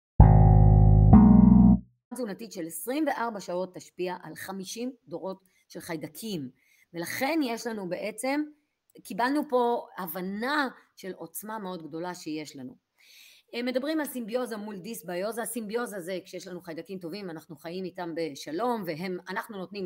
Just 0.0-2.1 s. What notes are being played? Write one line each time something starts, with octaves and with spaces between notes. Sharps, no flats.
G#1 B2
B1 F#3 G#3 A#3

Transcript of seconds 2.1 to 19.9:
תזונתית של 24 שעות תשפיע על 50 דורות של חיידקים, ולכן יש לנו בעצם, קיבלנו פה הבנה של עוצמה מאוד גדולה שיש לנו. מדברים על סימביוזה מול דיסביוזה, סימביוזה זה כשיש לנו חיידקים טובים, אנחנו חיים איתם בשלום, ואנחנו נותנים